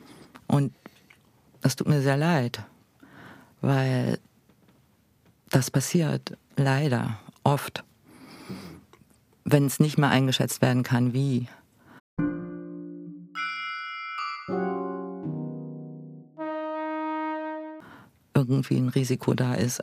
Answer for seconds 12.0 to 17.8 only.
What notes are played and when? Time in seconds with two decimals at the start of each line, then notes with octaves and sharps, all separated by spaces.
12.19 F3 D4
13.35 E6 F#6 C7 D7
14.18 D6 D#6
14.49 F#3 C#4 F4 G4 C#5 F#5
15.23 D#3 B3 D#4
16.39 D#4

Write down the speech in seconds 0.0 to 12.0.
Und das tut mir sehr leid, weil das passiert leider oft. wenn es nicht mehr eingeschätzt werden kann, wie